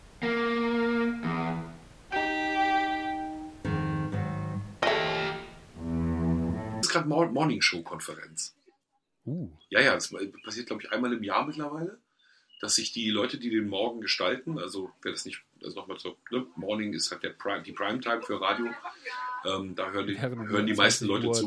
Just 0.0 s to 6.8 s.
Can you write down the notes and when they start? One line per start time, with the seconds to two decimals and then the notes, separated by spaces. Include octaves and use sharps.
0.23 A#3
1.24 E2
2.12 D#4 G4 G5
3.64 F2 G#2 D#3
4.12 G#2 D#3 F#3
4.83 F3 A3 G4 D#5
5.76 E2
6.52 A2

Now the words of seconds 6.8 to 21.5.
ist gerade Morning Show Konferenz. Uh. Ja, ja, das passiert, glaube ich, einmal im Jahr mittlerweile dass sich die Leute, die den Morgen gestalten, also wer das nicht, also nochmal so, ne, Morning ist halt der Prime, die Primetime für Radio, ähm, da hören die, hören die meisten Leute zu.